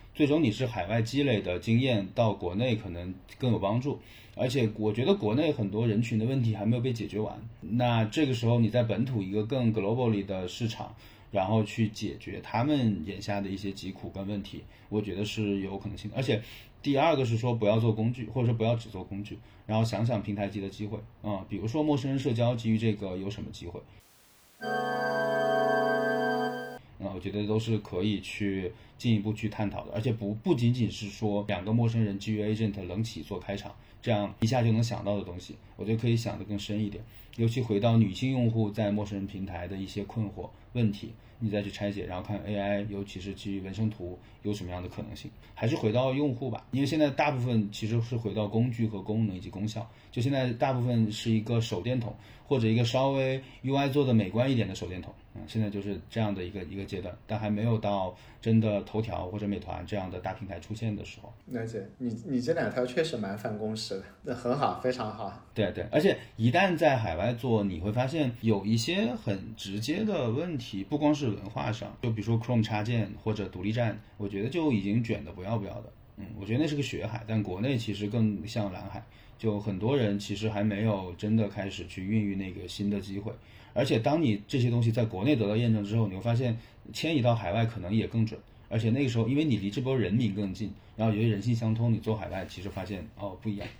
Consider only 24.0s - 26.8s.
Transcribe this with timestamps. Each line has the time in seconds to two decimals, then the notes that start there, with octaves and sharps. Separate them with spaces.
24.62 C#3 A3 B3 G6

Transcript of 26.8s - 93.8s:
啊，我觉得都是可以去进一步去探讨的，而且不不仅仅是说两个陌生人基于 agent 冷起做开场，这样一下就能想到的东西，我觉得可以想得更深一点。尤其回到女性用户在陌生人平台的一些困惑问题，你再去拆解，然后看 AI，尤其是基于纹身图有什么样的可能性，还是回到用户吧，因为现在大部分其实是回到工具和功能以及功效，就现在大部分是一个手电筒 或者一个稍微 UI 做的美观一点的手电筒。嗯，现在就是这样的一个一个阶段，但还没有到真的头条或者美团这样的大平台出现的时候。了解，你你这两条确实蛮反公式的，那很好，非常好。对对，而且一旦在海外做，你会发现有一些很直接的问题，不光是文化上，就比如说 Chrome 插件或者独立站，我觉得就已经卷的不要不要的。嗯，我觉得那是个血海，但国内其实更像蓝海，就很多人其实还没有真的开始去孕育那个新的机会。而且，当你这些东西在国内得到验证之后，你会发现迁移到海外可能也更准。而且那个时候，因为你离这波人民更近，然后由于人性相通，你做海外其实发现哦不一样。